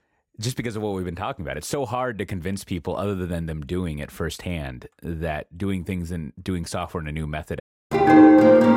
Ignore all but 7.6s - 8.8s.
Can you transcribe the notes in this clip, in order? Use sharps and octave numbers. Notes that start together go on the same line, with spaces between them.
D#2 F4 G4
A3 D#4 C5
F3 A#3
A#3 C#4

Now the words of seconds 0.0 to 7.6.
just because of what we've been talking about it's so hard to convince people other than them doing it firsthand that doing things and doing software in a new method